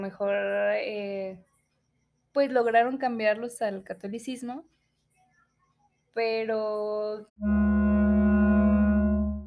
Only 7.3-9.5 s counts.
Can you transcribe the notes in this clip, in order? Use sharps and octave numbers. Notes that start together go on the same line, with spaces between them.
D2 G#3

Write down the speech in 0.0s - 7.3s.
mejor eh, pues lograron cambiarlos al catolicismo, pero,